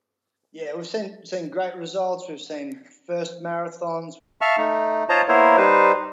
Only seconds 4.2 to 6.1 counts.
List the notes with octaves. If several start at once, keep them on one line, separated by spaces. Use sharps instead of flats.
E5 F5 A5 C#6 F6
A3 D#4
F4 C5 C#5 D#5 A5 A#5
A#3 B3 E4 A#4 C5 C#5
G3 D#4 B4 C5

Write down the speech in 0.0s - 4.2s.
Yeah, we've seen seen great results. We've seen first marathons.